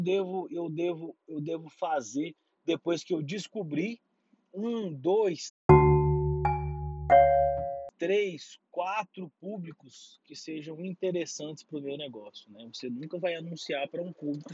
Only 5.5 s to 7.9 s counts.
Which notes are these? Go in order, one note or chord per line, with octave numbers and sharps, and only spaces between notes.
D2 F#4 F#5 A5
G#5
C#5 F5 F#5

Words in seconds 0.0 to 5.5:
devo eu devo eu devo fazer depois que eu descobri um, dois,